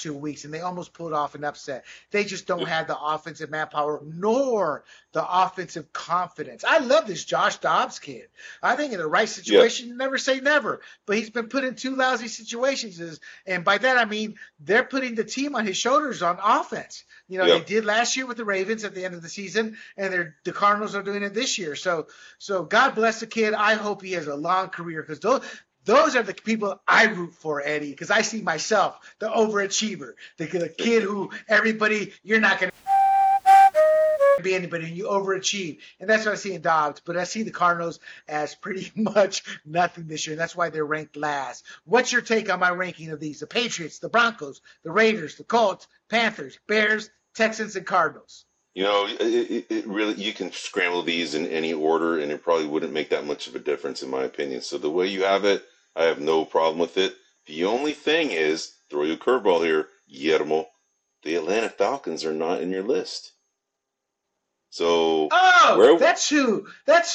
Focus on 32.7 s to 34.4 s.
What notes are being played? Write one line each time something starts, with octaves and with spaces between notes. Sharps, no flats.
G5
G5
D#5
C#5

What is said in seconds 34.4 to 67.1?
to be anybody, and you overachieve. And that's what I see in Dobbs. But I see the Cardinals as pretty much nothing this year, and that's why they're ranked last. What's your take on my ranking of these? The Patriots, the Broncos, the Raiders, the Colts, Panthers, Bears, Texans, and Cardinals. You know, it, it, really you can scramble these in any order, and it probably wouldn't make that much of a difference, in my opinion. So the way you have it, I have no problem with it. The only thing is, throw you a curveball here, Guillermo. The Atlanta Falcons are not in your list. So oh, where, that's who that's